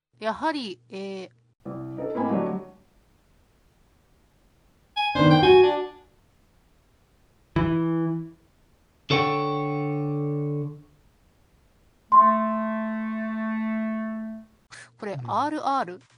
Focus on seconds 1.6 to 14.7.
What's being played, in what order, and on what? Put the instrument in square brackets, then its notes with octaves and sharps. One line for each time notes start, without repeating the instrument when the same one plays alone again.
[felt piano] C2
A4 A#4 D#5
A2 A#3 C4 D#5 G#5 B5
D3 F#3 G3 A3 F#4 C#5
[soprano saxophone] G#5
[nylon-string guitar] D#3 B3 D4 [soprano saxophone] C5
[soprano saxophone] G5
[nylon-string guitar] F#4 [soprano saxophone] G#5
[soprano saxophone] D4
[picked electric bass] E3
[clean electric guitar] D3 A4 C#5 F#5 G5
[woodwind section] A3 [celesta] C6